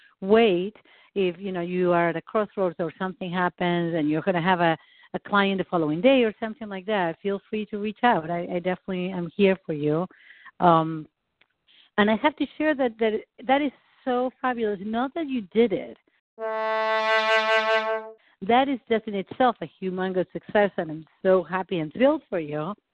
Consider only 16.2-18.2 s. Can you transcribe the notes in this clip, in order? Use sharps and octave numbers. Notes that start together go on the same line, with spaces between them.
A3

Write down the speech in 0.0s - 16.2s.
wait if you know you are at a crossroads or something happens and you're going to have a a client the following day or something like that. Feel free to reach out. I, I definitely am here for you. Um, and I have to share that that that is so fabulous. Not that you did it,